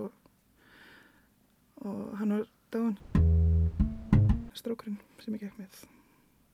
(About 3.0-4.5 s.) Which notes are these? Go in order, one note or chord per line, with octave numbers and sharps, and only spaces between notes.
E2
A3
G#2
A#3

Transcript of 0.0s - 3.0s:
og, og hann var dáin,